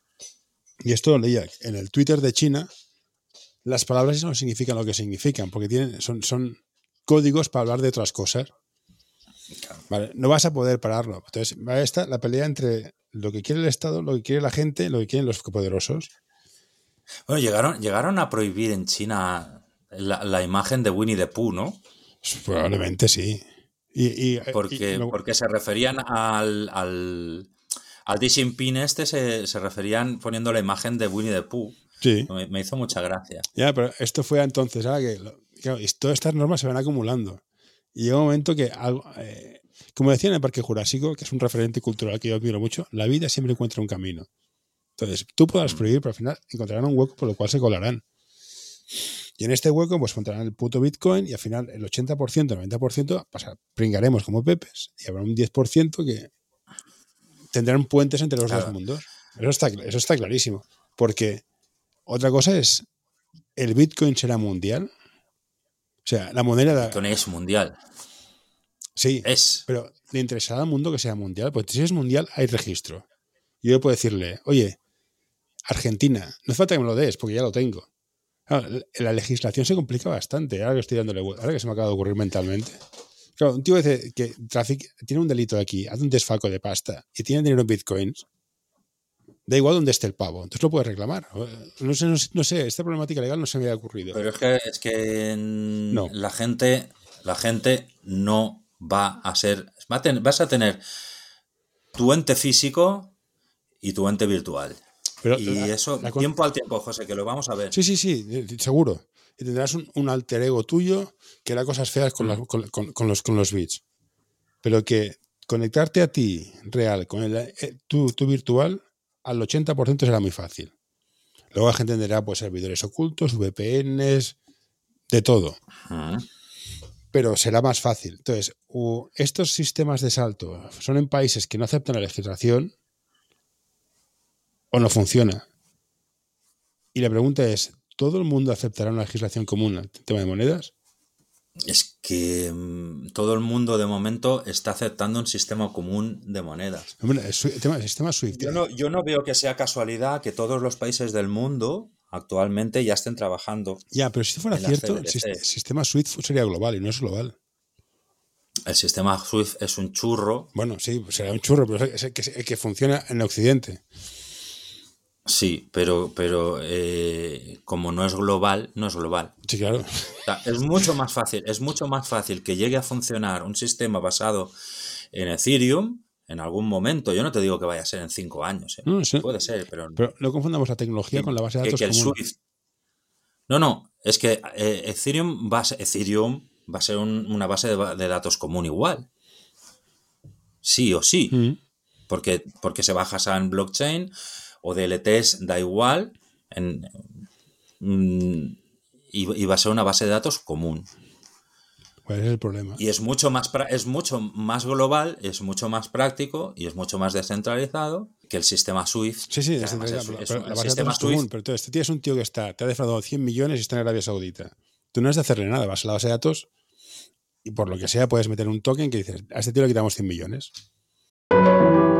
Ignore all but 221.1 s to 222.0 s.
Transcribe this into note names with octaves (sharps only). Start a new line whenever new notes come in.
F#2 B4
C#5
E3
G4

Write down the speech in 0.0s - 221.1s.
Y esto lo leía en el Twitter de China. Las palabras no significan lo que significan, porque tienen, son, son códigos para hablar de otras cosas. Vale, no vas a poder pararlo. Entonces, va a estar la pelea entre lo que quiere el Estado, lo que quiere la gente, lo que quieren los poderosos. bueno, llegaron, llegaron a prohibir en China la, la imagen de Winnie the Pooh, ¿no? Probablemente sí. Y, y- Porque, y lo- porque se referían al, al, al Xi Jinping este, se, se referían poniendo la imagen de Winnie the Pooh. Sí. Me, me hizo mucha gracia. Ya, pero esto fue entonces, ahora que lo- claro, y todas estas normas se van acumulando. Y llega un momento que, algo, eh, como decía en el Parque Jurásico, que es un referente cultural que yo admiro mucho, la vida siempre encuentra un camino. Entonces, tú podrás prohibir, pero al final encontrarán un hueco por el cual se colarán. Y en este hueco, pues encontrarán el puto Bitcoin y al final el 80%, 90% pasa, pringaremos como pepes y habrá un 10% que tendrán puentes entre los Claro. dos mundos. Eso está, eso está clarísimo. Porque otra cosa es, ¿el Bitcoin será mundial? O sea, la moneda... Bitcoin es mundial. Sí, Es. pero ¿le interesará al mundo que sea mundial? Pues si es mundial, hay registro. Y yo puedo decirle, oye, Argentina, no hace falta que me lo des, porque ya lo tengo. Claro, la- la legislación se complica bastante, ahora que estoy dándole ahora que se me acaba de ocurrir mentalmente. Claro, un tío dice que trafic- tiene un delito aquí, hace un desfalco de pasta y tiene dinero en bitcoins. Da igual dónde esté el pavo, entonces lo puede reclamar. No sé, no sé, no sé, esta problemática legal no se me había ocurrido. Pero es que, es que No. la gente, la gente no va a ser. vas a tener tu ente físico y tu ente virtual. Pero y la- eso, la tiempo al tiempo, José, que lo vamos a ver. Sí, sí, sí, eh, seguro. Y tendrás un, un alter ego tuyo que hará cosas feas con, Mm. las- con- con- con los, con los bits. Pero que conectarte a ti real con el, eh, tu, tu virtual al 80% será muy fácil. Luego la gente entenderá pues, servidores ocultos, VPNs, de todo. Pero será más fácil. Entonces, estos sistemas de salto son en países que no aceptan la legislación o no funciona. Y la pregunta es, ¿todo el mundo aceptará una legislación común al tema de monedas? Es que mm, todo el mundo de momento está aceptando un sistema común de monedas. Hombre, el, tema, el sistema SWIFT. Yo no, yo no veo que sea casualidad que todos los países del mundo actualmente ya estén trabajando. Ya, pero si fuera cierto, el sistema SWIFT sería global y no es global. El sistema SWIFT es un churro, Bueno, sí, será un churro, pero es el que, el que funciona en Occidente. Sí, pero, pero eh, como no es global, no es global. Sí, claro. O sea, es mucho más fácil, es mucho más fácil que llegue a funcionar un sistema basado en Ethereum en algún momento. Yo no te digo que vaya a ser en cinco años, ¿eh? No, sí. puede ser, pero, Pero no confundamos la tecnología que- con la base de que- datos que el común. Swift. No, no, es que eh, Ethereum va a ser, Ethereum va a ser un- una base de, ba- de datos común igual. Sí o sí. Mm. Porque, porque se baja en blockchain o DLTs, da igual. En, mm, y, y va a ser una base de datos común. ¿Cuál es el problema? Y es mucho más es mucho más global, es mucho más práctico y es mucho más descentralizado que el sistema SWIFT. Sí, sí, es, además pero es- pero un- la el base de sistema datos es común. SWIFT Pero un tío que está, te ha defraudado 100 millones y está en Arabia Saudita. Tú no has de hacerle nada, vas a la base de datos y por lo que sea puedes meter un token que dices, a este tío le quitamos 100 millones.